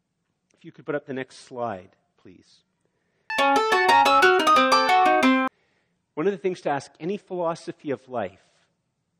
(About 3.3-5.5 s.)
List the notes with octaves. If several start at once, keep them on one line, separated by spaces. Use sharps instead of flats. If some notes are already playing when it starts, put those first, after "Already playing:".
Already playing: A5
C#4
A4
F#4 A5
C#4 A#5
C#4 E6
F#4 F6
D#4
D#6
C4
A4 D6
F#4
D#4
C4 C6